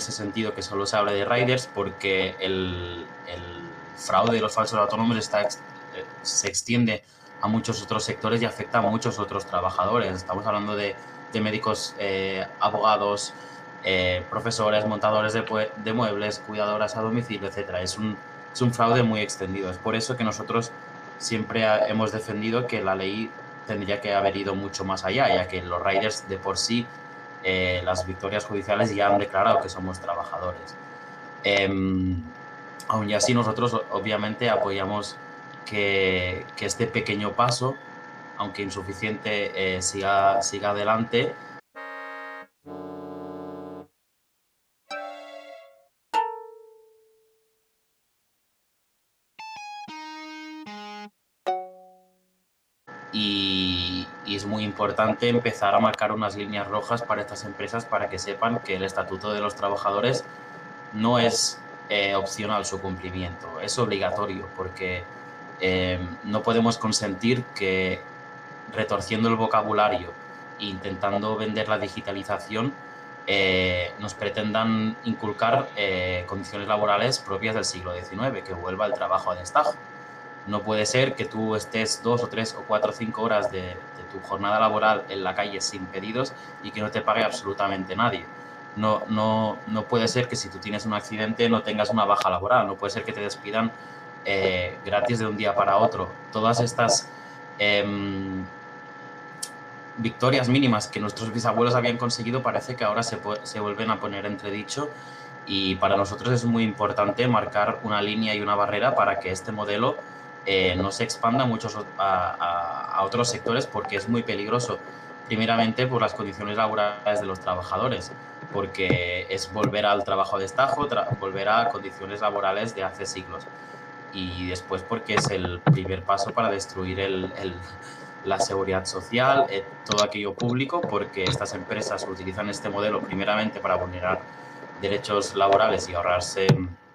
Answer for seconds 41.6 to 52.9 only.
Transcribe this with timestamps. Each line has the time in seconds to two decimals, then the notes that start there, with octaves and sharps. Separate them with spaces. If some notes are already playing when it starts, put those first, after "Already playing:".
41.76 C#4 A#4 C5 C#5 D#5
42.65 F#2 D3
44.91 D4 C#5 E5 F5 G5 E6
46.14 A4 A#4
49.40 A5
49.57 G#5
49.89 D#4
50.67 G#3
51.47 F#3 F#5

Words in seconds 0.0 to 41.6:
ese sentido que solo se hable de riders porque el, fraude de los falsos autónomos está se extiende a muchos otros sectores y afecta a muchos otros trabajadores. Estamos hablando de, médicos, eh, abogados, eh, profesores, montadores de, muebles, cuidadoras a domicilio, etc. Es un, es un fraude muy extendido. Es por eso que nosotros siempre hemos defendido que la ley tendría que haber ido mucho más allá, ya que los riders de por sí, eh, las victorias judiciales ya han declarado que somos trabajadores. Em, aún y así nosotros obviamente apoyamos que, este pequeño paso, aunque insuficiente, eh, siga, siga adelante